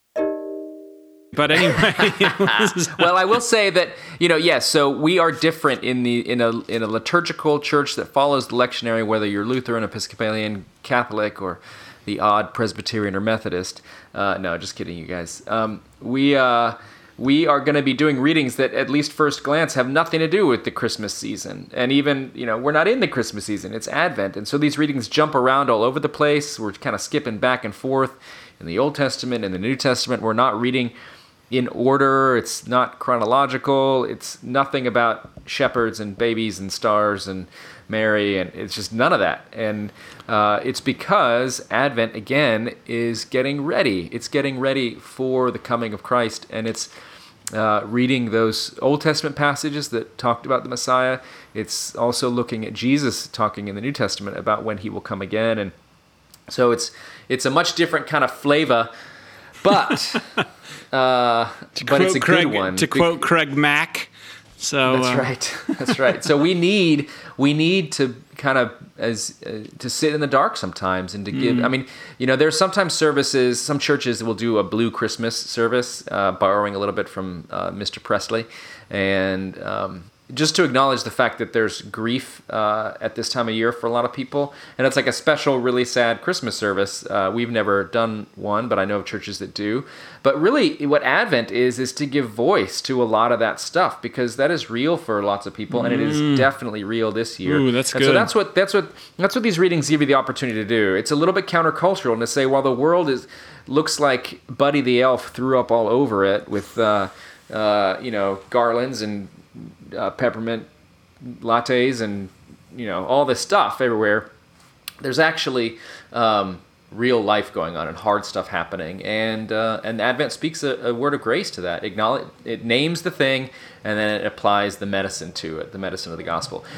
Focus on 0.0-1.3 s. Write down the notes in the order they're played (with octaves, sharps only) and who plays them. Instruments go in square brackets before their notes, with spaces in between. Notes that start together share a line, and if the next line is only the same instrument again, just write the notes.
[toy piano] D#4 G4 A#4 D5 D#5